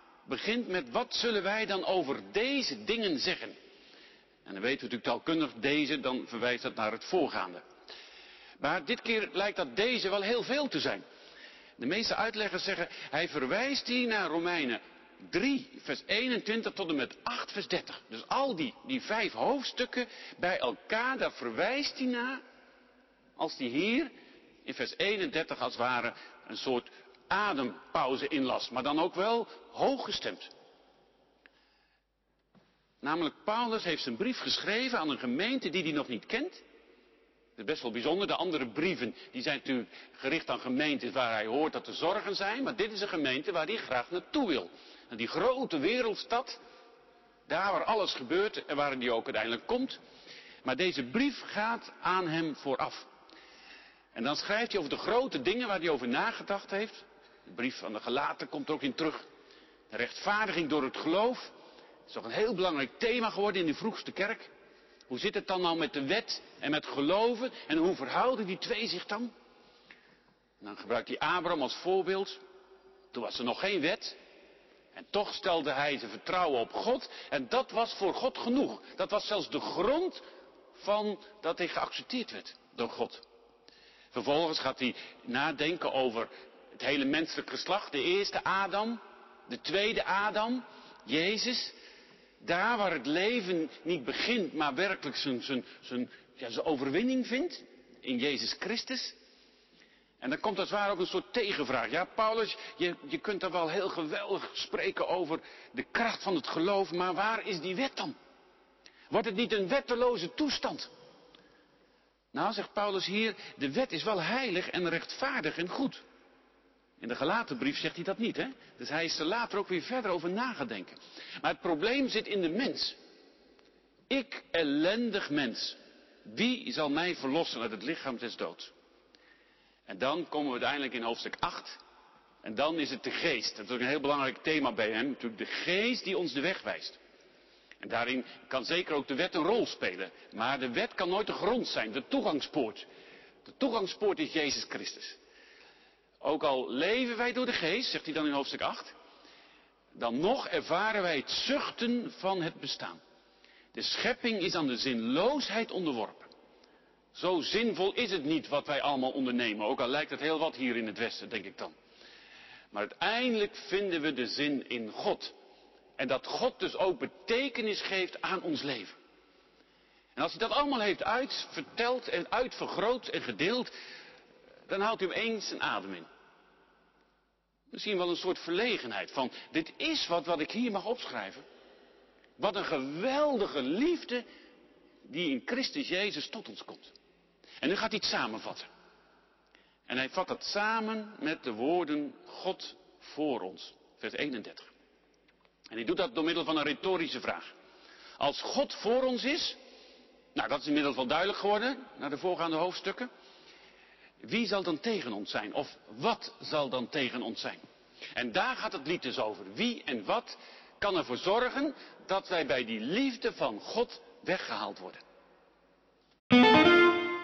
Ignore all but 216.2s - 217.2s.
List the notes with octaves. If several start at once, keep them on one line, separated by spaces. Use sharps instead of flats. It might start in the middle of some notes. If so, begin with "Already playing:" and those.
B3
A4
D#4
F4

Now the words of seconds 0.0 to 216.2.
begint met wat zullen wij dan over deze dingen zeggen? En dan weten we natuurlijk taalkundig deze, dan verwijst dat naar het voorgaande. Maar dit keer lijkt dat deze wel heel veel te zijn. De meeste uitleggers zeggen, hij verwijst hier naar Romeinen 3, vers 21 tot en met 8, vers 30. Dus al die, die vijf hoofdstukken bij elkaar, daar verwijst hij naar, als hij hier in vers 31 als het ware een soort adempauze inlas, maar dan ook wel hooggestemd. Namelijk, Paulus heeft zijn brief geschreven aan een gemeente die hij nog niet kent. Is best wel bijzonder. De andere brieven die zijn natuurlijk gericht aan gemeentes waar hij hoort dat er zorgen zijn. Maar dit is een gemeente waar hij graag naartoe wil. En die grote wereldstad, daar waar alles gebeurt en waar hij ook uiteindelijk komt. Maar deze brief gaat aan hem vooraf. En dan schrijft hij over de grote dingen waar hij over nagedacht heeft. De brief aan de gelaten komt er ook in terug. De rechtvaardiging door het geloof. is toch een heel belangrijk thema geworden in de vroegste kerk. Hoe zit het dan nou met de wet en met geloven? En hoe verhouden die twee zich dan? Dan gebruikt hij Abraham als voorbeeld. Toen was er nog geen wet. En toch stelde hij zijn vertrouwen op God. En dat was voor God genoeg. Dat was zelfs de grond van dat hij geaccepteerd werd door God. Vervolgens gaat hij nadenken over het hele menselijk geslacht. De eerste Adam, de tweede Adam, Jezus. Daar waar het leven niet begint, maar werkelijk zijn, zijn, zijn, ja, zijn overwinning vindt. In Jezus Christus. En dan komt als het ware ook een soort tegenvraag. Ja, Paulus, je, je kunt daar wel heel geweldig spreken over de kracht van het geloof, maar waar is die wet dan? Wordt het niet een wetteloze toestand? Nou, zegt Paulus hier, de wet is wel heilig en rechtvaardig en goed. In de gelaten brief zegt hij dat niet, hè? Dus hij is er later ook weer verder over nagedenken. Maar het probleem zit in de mens. Ik, ellendig mens. Wie zal mij verlossen uit het lichaam des doods? En dan komen we uiteindelijk in hoofdstuk 8. En dan is het de geest. Dat is ook een heel belangrijk thema bij hem. Natuurlijk de geest die ons de weg wijst. En daarin kan zeker ook de wet een rol spelen. Maar de wet kan nooit de grond zijn, de toegangspoort. De toegangspoort is Jezus Christus. Ook al leven wij door de geest, zegt hij dan in hoofdstuk 8, dan nog ervaren wij het zuchten van het bestaan. De schepping is aan de zinloosheid onderworpen. Zo zinvol is het niet wat wij allemaal ondernemen, ook al lijkt het heel wat hier in het Westen, denk ik dan. Maar uiteindelijk vinden we de zin in God. En dat God dus ook betekenis geeft aan ons leven. En als hij dat allemaal heeft uitverteld en uitvergroot en gedeeld, dan houdt u eens een adem in. Misschien wel een soort verlegenheid van, dit is wat, wat ik hier mag opschrijven. Wat een geweldige liefde die in Christus Jezus tot ons komt. En nu gaat hij het samenvatten. En hij vat het samen met de woorden God voor ons. Vers 31. En hij doet dat door middel van een retorische vraag. Als God voor ons is, nou dat is inmiddels wel duidelijk geworden naar de voorgaande hoofdstukken. Wie zal dan tegen ons zijn? Of wat zal dan tegen ons zijn? En daar gaat het lied dus over. Wie en wat kan ervoor zorgen dat wij bij die liefde van God weggehaald worden?